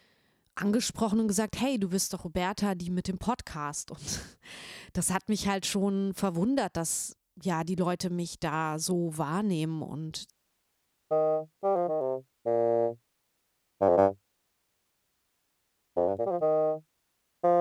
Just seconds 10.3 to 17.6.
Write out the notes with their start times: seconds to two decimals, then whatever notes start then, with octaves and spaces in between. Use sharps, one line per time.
11.11 D#3
11.63 G3
11.76 F3
11.88 D#3
12.01 C3
12.46 A#2
13.81 G2
13.89 F2
13.97 G2
15.97 F2
16.08 G2
16.19 A#2
16.26 G3
16.31 F3
16.42 D#3
17.44 F3